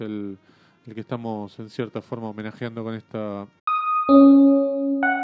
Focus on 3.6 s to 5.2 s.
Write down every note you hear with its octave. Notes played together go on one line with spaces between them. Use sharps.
D#6
C#4
F#5